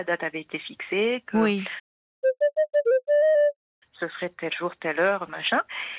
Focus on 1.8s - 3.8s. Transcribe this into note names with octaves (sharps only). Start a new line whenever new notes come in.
C5
D5
D#5
D5
A#4
C5
D5
D#5
D5